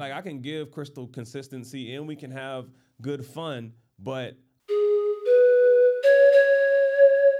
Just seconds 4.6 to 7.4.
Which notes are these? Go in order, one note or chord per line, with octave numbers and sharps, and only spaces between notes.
G#4
B4
C#5
C#5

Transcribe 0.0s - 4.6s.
like I can give Crystal consistency, and we can have good fun, but.